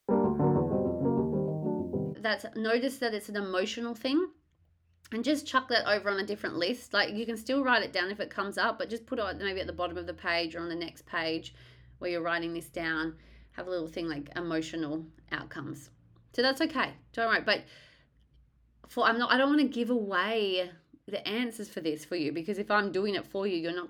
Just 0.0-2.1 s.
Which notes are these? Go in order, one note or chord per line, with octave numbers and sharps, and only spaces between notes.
G3 A#3 D4
D2
D3 F#3 A#3
E2
B2 G3 C4
F2
C#3 F#3 A#3
D#2
D#3 G3 C4
D#3
F#3 A3 D4
F2
C3 D#3 G3 B3